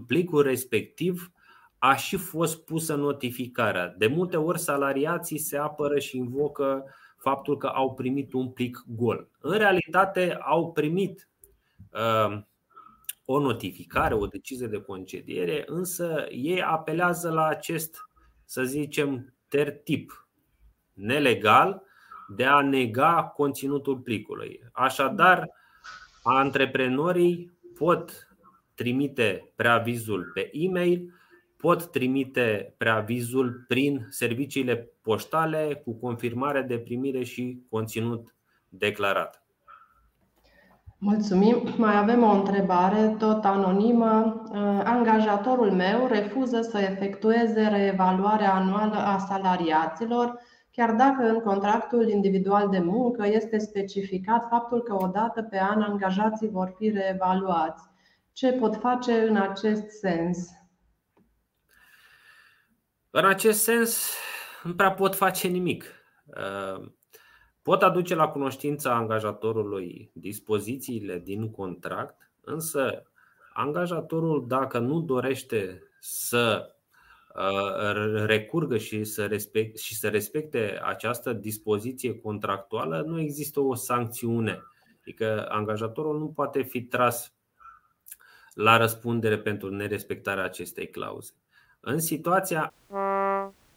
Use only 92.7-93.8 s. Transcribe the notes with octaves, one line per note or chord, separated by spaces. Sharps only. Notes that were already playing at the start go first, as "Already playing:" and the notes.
G3